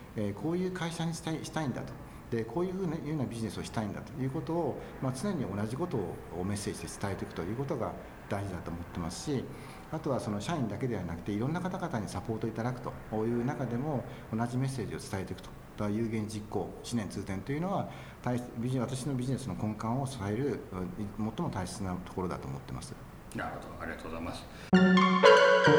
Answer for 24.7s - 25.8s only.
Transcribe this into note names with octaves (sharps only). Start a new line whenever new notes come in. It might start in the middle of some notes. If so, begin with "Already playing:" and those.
F#3 F6 A6
C6 C#6
A4 B4 C#5 B5 F6 G6
F#6
D3 A#4 F#6 G6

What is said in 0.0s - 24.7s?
えー、こういう会社にしたいしたいんだと。でこういうふうなようなビジネスをしたいんだということを、まあ、常に同じことをメッセージで伝えていくということが大事だと思ってますしあとはその社員だけではなくていろんな方々にサポートいただくという中でも同じメッセージを伝えていくと。有言実行思念通天というのは私のビジネスの根幹を支える最も大切なところだと思ってます。なるほど。ありがとうございます。